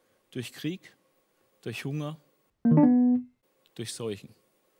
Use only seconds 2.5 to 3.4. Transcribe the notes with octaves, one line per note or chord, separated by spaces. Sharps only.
A#3
D#3
D4
B3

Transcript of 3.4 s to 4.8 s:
durch Seuchen.